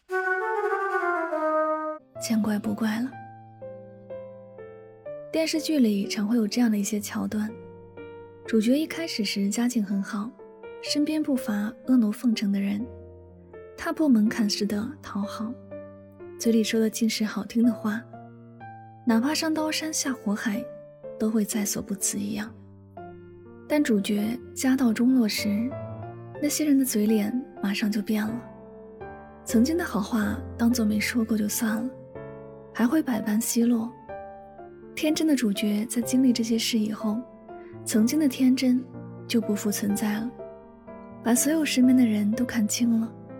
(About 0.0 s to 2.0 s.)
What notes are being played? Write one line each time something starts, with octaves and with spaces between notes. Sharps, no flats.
F#4
F#4
A4
G#4
F#4
G4
G4
F#4
F4
E4
D#4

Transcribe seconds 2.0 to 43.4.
见怪不怪了。电视剧里常会有这样的一些桥段：主角一开始时家境很好，身边不乏阿谀奉承的人。踏破门槛似的讨好，嘴里说的尽是好听的话，哪怕上刀山下火海，都会在所不辞一样。但主角家道中落时，那些人的嘴脸马上就变了，曾经的好话当做没说过就算了，还会百般奚落。天真的主角在经历这些事以后，曾经的天真就不复存在了，把所有身边的人都看清了。